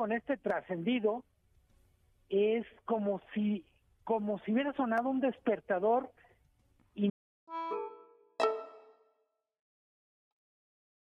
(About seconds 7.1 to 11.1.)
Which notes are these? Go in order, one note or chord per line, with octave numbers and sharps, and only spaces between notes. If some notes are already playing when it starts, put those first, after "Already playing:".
E4
G#4 A#4 A5
A4 D#5 E5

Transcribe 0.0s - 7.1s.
con este trascendido es como si como si hubiera sonado un despertador y